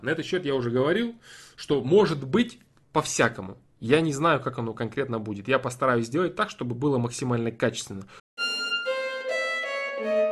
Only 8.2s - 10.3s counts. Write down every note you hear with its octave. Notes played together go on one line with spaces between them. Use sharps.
F6
C5
E5
C#5
A3 D#5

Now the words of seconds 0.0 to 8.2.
На этот счет я уже говорил, что может быть по-всякому. Я не знаю, как оно конкретно будет. Я постараюсь сделать так, чтобы было максимально качественно.